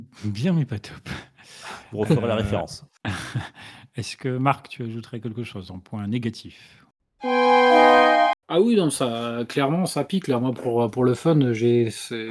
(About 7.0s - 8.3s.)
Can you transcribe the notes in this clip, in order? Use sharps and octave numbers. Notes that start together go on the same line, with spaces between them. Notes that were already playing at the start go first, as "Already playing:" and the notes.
B3 G5 G#5 C6
D#4 F5